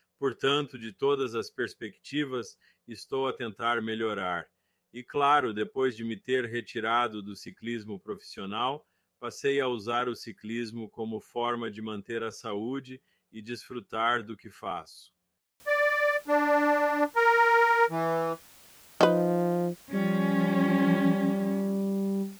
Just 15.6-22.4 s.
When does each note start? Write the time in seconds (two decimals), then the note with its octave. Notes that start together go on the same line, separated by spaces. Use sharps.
15.67 D5
16.28 D4
17.16 A#4
17.90 E3
19.01 F3 D#4 B4
19.93 F3 G3 C#4